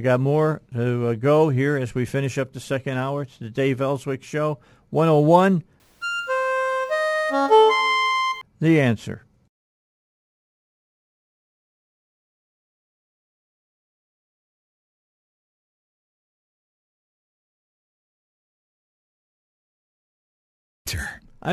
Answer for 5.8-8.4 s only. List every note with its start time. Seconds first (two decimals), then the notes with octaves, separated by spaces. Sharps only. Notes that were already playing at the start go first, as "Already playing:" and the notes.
6.02 F6
6.29 C5
6.90 D#5
7.32 C#4
7.50 A4
7.70 C6